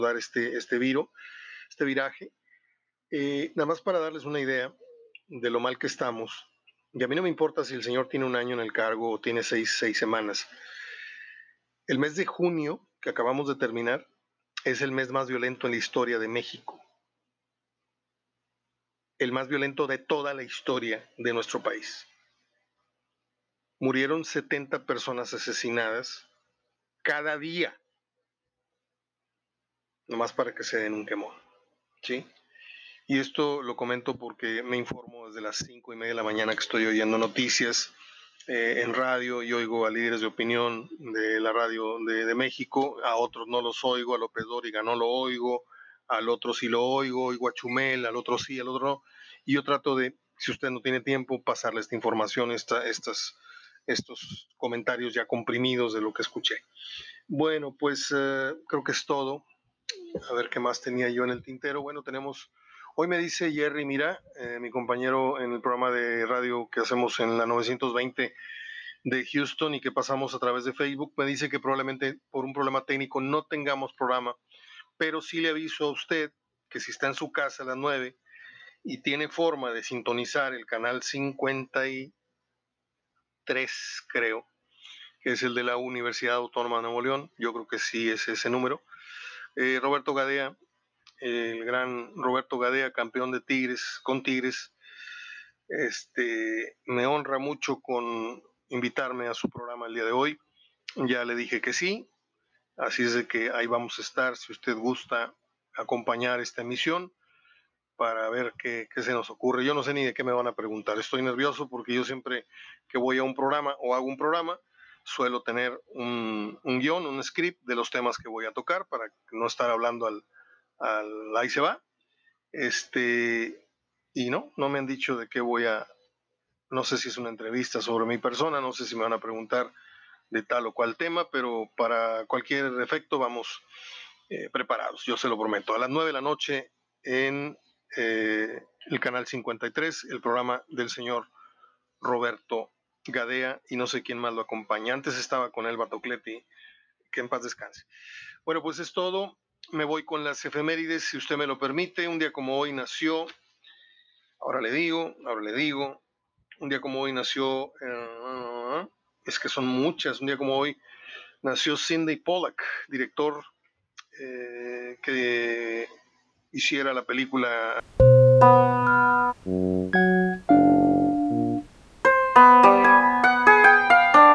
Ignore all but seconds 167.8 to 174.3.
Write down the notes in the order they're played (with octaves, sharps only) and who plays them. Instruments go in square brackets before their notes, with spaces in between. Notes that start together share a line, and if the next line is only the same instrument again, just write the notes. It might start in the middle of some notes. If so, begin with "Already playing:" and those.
[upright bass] B2 [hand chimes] C5
[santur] B3
[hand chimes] F6
[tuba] F#2
[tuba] F#3 [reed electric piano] F#5 G#6
[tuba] F#1 [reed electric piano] D4 F5
[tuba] A#2
[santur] C5
B3
G3
G#5
F#5
G#4
G5
F5
D4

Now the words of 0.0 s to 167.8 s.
dar este, este viro, este viraje. Eh, nada más para darles una idea de lo mal que estamos. Y a mí no me importa si el señor tiene un año en el cargo o tiene seis, seis semanas. El mes de junio, que acabamos de terminar, es el mes más violento en la historia de México. El más violento de toda la historia de nuestro país. Murieron 70 personas asesinadas cada día. Nomás para que se den un quemón. ¿Sí? Y esto lo comento porque me informo desde las cinco y media de la mañana que estoy oyendo noticias eh, en radio y oigo a líderes de opinión de la radio de, México, a otros no los oigo, a López Dóriga no lo oigo, al otro sí lo oigo, oigo a Chumel, al otro sí, al otro no. Y yo trato de, si usted no tiene tiempo, pasarle esta información, esta, estas, estos comentarios ya comprimidos de lo que escuché. Bueno, pues eh, creo que es todo. A ver qué más tenía yo en el tintero. Bueno, tenemos Hoy me dice Jerry Mira, eh, mi compañero en el programa de radio que hacemos en la 920 de Houston y que pasamos a través de Facebook, me dice que probablemente por un problema técnico no tengamos programa, pero sí le aviso a usted que si está en su casa a las 9 y tiene forma de sintonizar el canal 53, creo, que es el de la Universidad Autónoma de Nuevo León, yo creo que sí es ese número. Eh, Roberto Gadea el gran Roberto Gadea, campeón de Tigres, con Tigres, este, me honra mucho con invitarme a su programa el día de hoy. Ya le dije que sí, así es de que ahí vamos a estar, si usted gusta acompañar esta emisión para ver qué, se nos ocurre. Yo no sé ni de qué me van a preguntar, estoy nervioso porque yo siempre que voy a un programa o hago un programa, suelo tener un, un guion, un script de los temas que voy a tocar para no estar hablando al, ahí se va. Este, y no, no me han dicho de qué voy a, no sé si es una entrevista sobre mi persona, no sé si me van a preguntar de tal o cual tema, pero para cualquier efecto vamos eh, preparados, yo se lo prometo. A las 9 de la noche en eh, el canal 53, el programa del señor Roberto Gadea y no sé quién más lo acompaña. Antes estaba con él Batocleti, que en paz descanse. Bueno, pues es todo me voy con las efemérides, si usted me lo permite. Un día como hoy nació, ahora le digo, ahora le digo, un día como hoy nació, eh, es que son muchas, un día como hoy nació Sidney Pollack, director eh, que hiciera la película